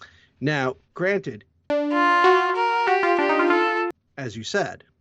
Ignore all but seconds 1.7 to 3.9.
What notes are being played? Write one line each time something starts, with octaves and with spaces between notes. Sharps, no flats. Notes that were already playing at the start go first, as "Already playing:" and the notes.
Already playing: D4
F4
F#4
A#4
F#4 G4
F4
D4 G4
D#4
F4
F4 A4